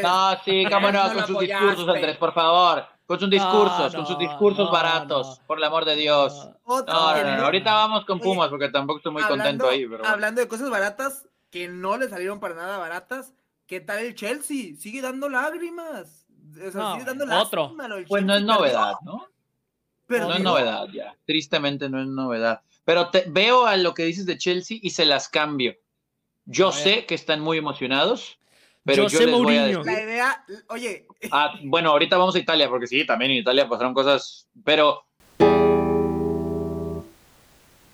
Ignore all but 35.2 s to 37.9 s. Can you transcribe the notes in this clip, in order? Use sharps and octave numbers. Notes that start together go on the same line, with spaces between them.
E2 G3 G#4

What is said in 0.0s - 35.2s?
No, sí, cómo no, con sus discursos, Andrés, por favor. Con sus discursos, con sus discursos baratos, por el amor de Dios. No, ahorita vamos con Pumas porque tampoco estoy muy contento ahí. Hablando de cosas baratas que no le salieron para nada baratas, ¿qué tal el Chelsea? Sigue dando lágrimas. O sea, sigue dando otro. Pues no es novedad, ¿no? no es novedad ya. Tristemente no es novedad. Pero te, veo a lo que dices de Chelsea y se las cambio. Yo sé que están muy emocionados, pero yo, les voy a decir... La idea, oye. Ah, bueno, ahorita vamos a Italia, porque sí, también en Italia pasaron cosas, pero